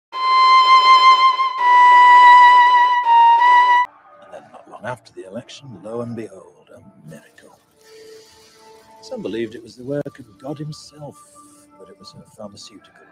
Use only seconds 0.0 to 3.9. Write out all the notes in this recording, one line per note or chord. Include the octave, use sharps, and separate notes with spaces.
C6
B5
A#5
B5